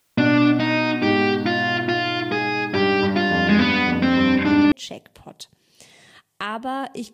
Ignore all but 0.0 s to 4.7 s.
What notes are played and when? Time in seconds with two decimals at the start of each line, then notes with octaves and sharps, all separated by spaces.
0.17 B2 D4
0.60 D#4
1.02 G#2 G4
1.46 F4
1.89 F4
2.32 G#4
2.74 G2 G4
3.02 G2
3.16 F4
3.31 F2
3.49 G#3
3.59 G2 B3
3.88 F2
4.03 C4
4.17 G2
4.45 G#2 D4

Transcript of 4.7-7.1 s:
Jackpot. Aber ich